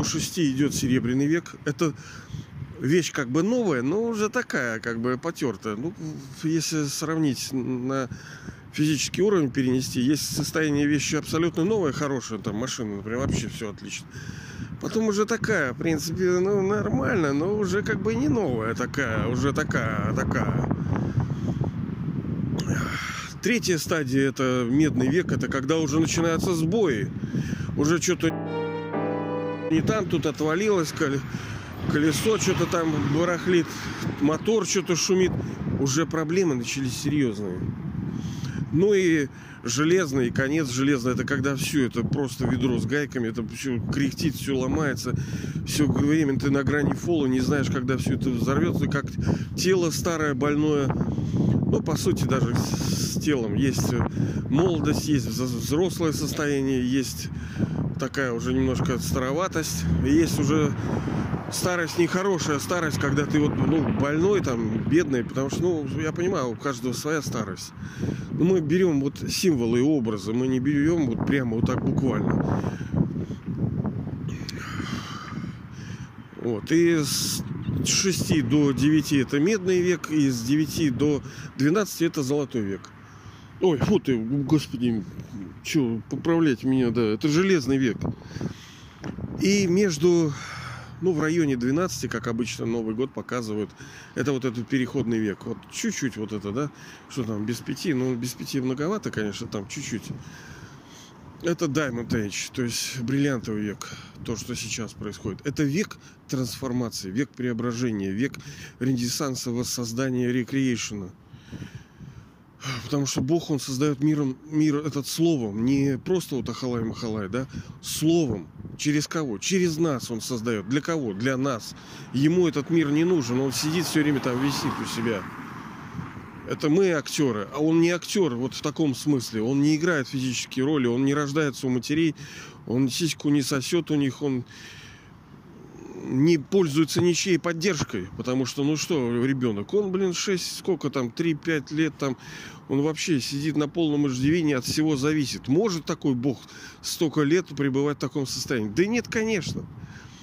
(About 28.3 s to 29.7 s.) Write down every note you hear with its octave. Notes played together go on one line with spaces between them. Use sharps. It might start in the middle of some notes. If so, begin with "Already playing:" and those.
Already playing: G#2 E3 A3 D4 G4
A#4
G#2 E3 A3 D4 G4 B4